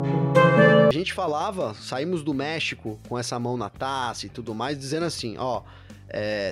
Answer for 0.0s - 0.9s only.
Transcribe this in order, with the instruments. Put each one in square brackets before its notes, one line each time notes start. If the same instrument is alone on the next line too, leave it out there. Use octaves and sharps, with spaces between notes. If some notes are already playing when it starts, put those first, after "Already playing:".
Already playing: [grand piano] C#3 E3
E3
[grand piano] E3 [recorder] C5
[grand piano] A3 [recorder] D5